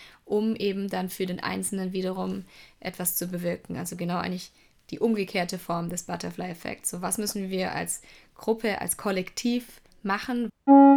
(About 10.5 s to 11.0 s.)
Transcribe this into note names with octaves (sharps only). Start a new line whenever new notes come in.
C#4